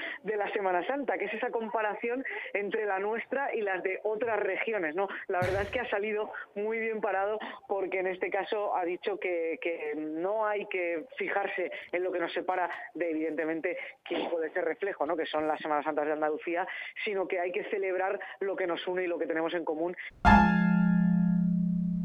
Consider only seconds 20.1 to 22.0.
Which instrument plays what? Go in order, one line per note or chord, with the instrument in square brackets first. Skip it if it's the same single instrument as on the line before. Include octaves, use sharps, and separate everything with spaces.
[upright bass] F3 G#3 [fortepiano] F5 G#5 A5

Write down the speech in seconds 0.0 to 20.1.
de la Semana Santa, que es esa comparación entre la nuestra y las de otras regiones. ¿no? La verdad es que ha salido muy bien parado porque en este caso ha dicho que, que no hay que fijarse en lo que nos separa de, evidentemente, quién puede ser reflejo, ¿no? que son las Semanas Santas de Andalucía, sino que hay que celebrar lo que nos une y lo que tenemos en común.